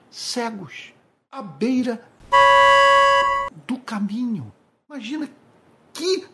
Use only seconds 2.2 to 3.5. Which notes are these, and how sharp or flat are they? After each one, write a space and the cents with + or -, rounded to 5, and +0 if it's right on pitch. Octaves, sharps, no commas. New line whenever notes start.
C#5 +0 B5 +0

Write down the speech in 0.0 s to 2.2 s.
cegos à beira